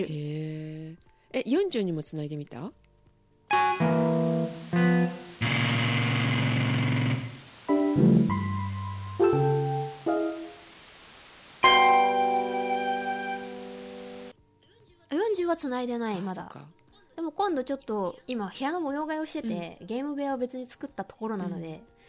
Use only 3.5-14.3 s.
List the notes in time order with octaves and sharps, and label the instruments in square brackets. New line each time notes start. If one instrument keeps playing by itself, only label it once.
[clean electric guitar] F#4 G#5
E3 A#3
F3 B3
[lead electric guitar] A#2 C#3
[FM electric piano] D4 G4 E5 B5
C#3 E3 F3 G3 A3
G2 B5 C6
F4 G4 A4 G5 A5 E6
C#3 A4 G5
E4 G#4 D#5 F5
[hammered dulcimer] B2 G3 [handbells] F#4 [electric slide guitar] G5 [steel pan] C6